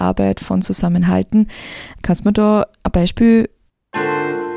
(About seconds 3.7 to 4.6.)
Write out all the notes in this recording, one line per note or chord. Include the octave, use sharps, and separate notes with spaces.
G#2 D3 A3 C4 F4 F#4 A#4 C5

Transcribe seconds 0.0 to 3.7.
Arbeit von Zusammenhalten. Kannst du mir da ein Beispiel